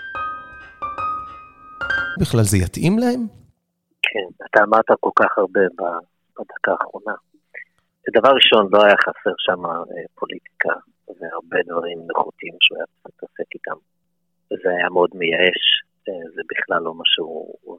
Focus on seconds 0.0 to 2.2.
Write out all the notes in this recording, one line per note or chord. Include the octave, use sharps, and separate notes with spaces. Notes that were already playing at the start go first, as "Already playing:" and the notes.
Already playing: G6
D#6
D6
D#6
F6
G6
F6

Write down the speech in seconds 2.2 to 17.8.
בכלל? זה יתאים להם? כן, אתה אמרת כל כך הרבה בדקה האחרונה. דבר ראשון, לא היה חסר שם אה, פוליטיקה והרבה דברים נחותים שהוא היה צריך להתעסק איתם. זה היה מאוד מייאש, אה, זה בכלל לא מה שהוא